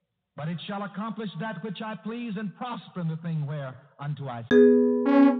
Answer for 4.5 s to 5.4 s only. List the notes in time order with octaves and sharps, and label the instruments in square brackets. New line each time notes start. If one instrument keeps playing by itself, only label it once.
[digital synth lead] B3 [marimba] G#4
[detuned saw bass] C#4